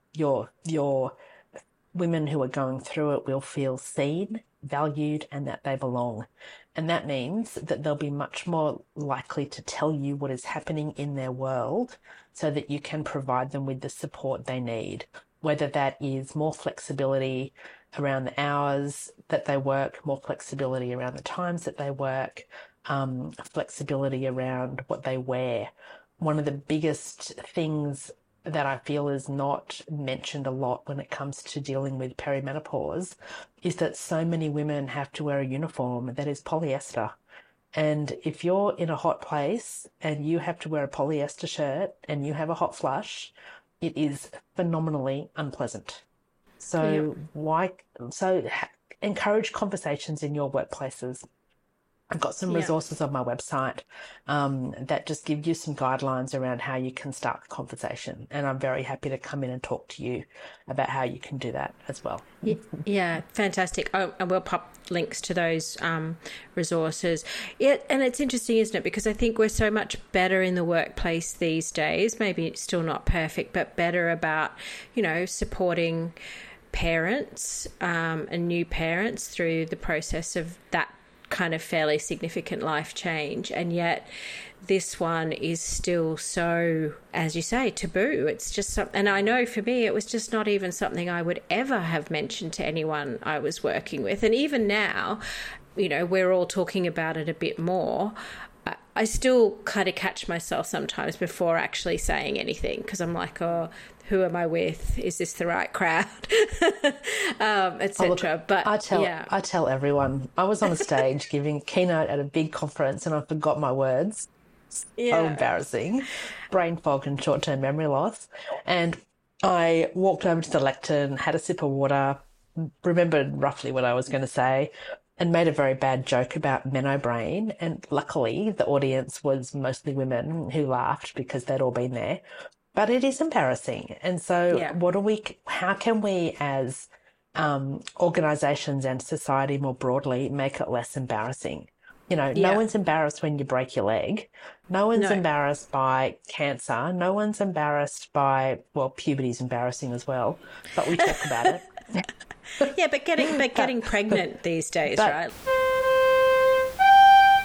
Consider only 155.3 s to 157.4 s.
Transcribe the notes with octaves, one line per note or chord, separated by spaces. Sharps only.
C5
C5
G5